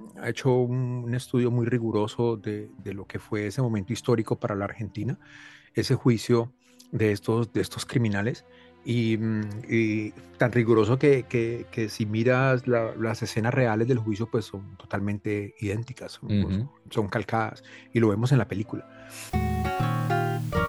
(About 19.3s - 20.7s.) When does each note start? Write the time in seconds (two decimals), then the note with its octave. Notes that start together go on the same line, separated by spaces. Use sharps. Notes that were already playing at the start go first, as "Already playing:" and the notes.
19.33 D#2 A2 G#3 F#4
19.64 C#4 F#4
19.80 A#2 D#3 C4 C#4
20.10 F4 G4
20.52 D1 F#2 E3 C#4 A#4 D5